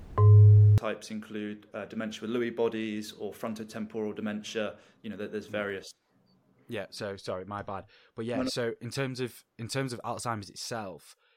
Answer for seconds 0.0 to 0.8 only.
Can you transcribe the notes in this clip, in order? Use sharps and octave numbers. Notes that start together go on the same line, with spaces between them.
G#2